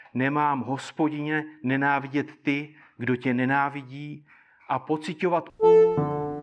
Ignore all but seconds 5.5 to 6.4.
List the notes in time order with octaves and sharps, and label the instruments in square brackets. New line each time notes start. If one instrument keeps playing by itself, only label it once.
[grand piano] F3 [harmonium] A4
[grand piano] D3